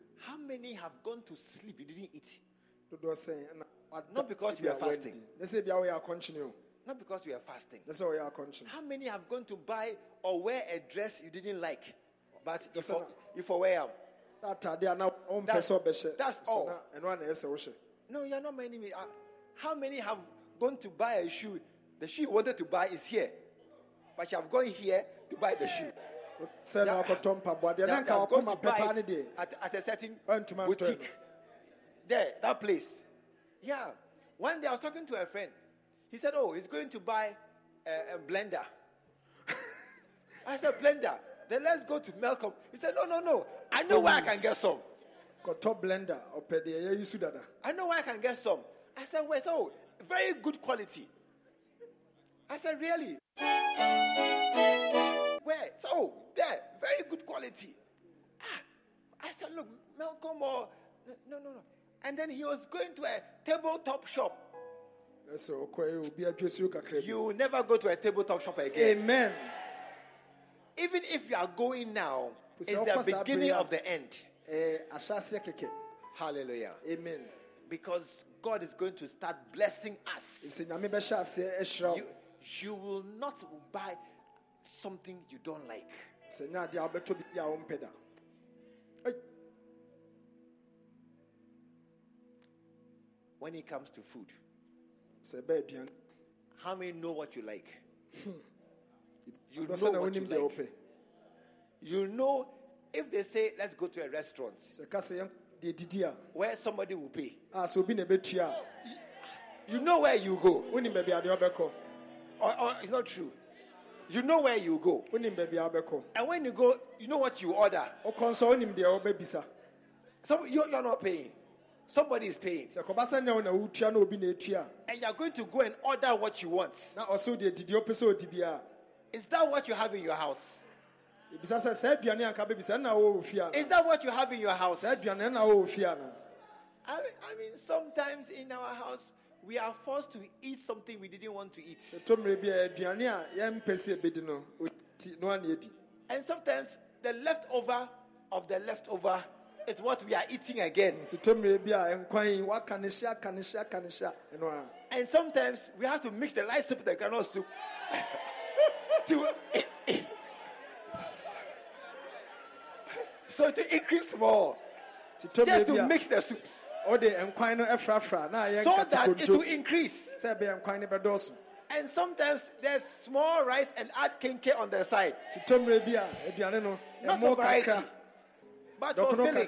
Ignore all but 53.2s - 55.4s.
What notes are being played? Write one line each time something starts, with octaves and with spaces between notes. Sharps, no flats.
D4 F#4 A4 G#5
A3 D4 A4 F#5
C#4 E4 G#4
B3 E4 A4 E5
B3 E4 G#4 D5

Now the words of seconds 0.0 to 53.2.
How many have gone to sleep? You didn't eat. dodoɔ sɛn ɛna wada Not because you are fasting. woadi. ne sɛ bia woyɛ akɔnkyene Not because we are fasting. na sɛ ɔyɛ akɔnkyen How many have gone to buy or wear a dress you didn't like, but you, for, you for wear 'em? na atade a na That's- that's all. na ɛno ana ɛsɛ wohyɛ No, you're not many. Uh, How many have gone to buy a shoe? The shoe you wanted to buy is here, but you have gone here to buy the shoe. sɛ na wakɔtɔ mpaboa deɛ na nka you have to buy ne deɛ at, a certain boutique. There, that place. Yeah. One day I was talking to a friend. He said, "Oh, he's going to buy a, a blender." I said, "Blender." Then let's go to Melcom. He said, "No, no, no. I know where I can get some. kɔtɔ blender ɔpɛ deɛ ɛyɛ yusu dada I know where I can get some." I said, "Where?" So very good quality. I said, "Really?